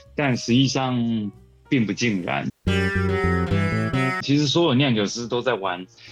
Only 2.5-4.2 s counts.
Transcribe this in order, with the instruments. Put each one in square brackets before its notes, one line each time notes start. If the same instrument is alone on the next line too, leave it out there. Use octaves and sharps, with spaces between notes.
[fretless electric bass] F#2 [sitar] G3
[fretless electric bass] F#2
[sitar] F#3
[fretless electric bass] F2
[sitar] F3
[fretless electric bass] G2 [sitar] E3
[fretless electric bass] A2
[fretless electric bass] C3 [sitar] F#3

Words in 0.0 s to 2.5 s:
但实际上并不尽然。